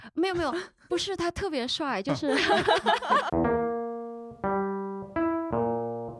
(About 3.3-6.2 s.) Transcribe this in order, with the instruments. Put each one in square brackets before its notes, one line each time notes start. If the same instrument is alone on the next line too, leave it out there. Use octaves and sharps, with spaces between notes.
[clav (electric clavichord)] E2
A#3
G3
E4
A#2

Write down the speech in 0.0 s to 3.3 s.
没有没有，不是他特别帅，就 是，